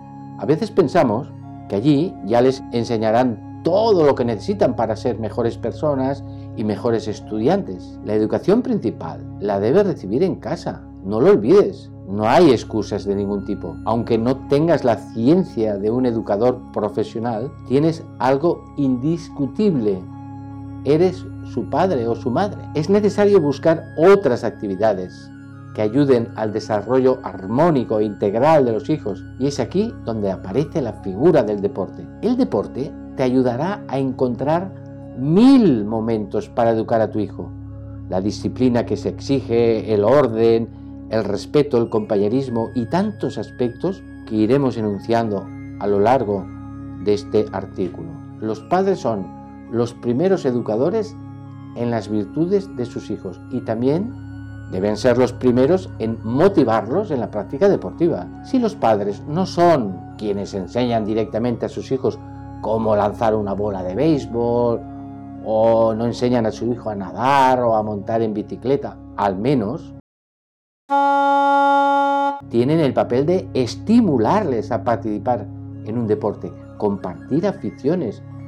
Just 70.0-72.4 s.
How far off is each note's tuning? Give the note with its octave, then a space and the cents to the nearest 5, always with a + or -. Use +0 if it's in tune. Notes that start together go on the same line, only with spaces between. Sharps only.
C#4 +15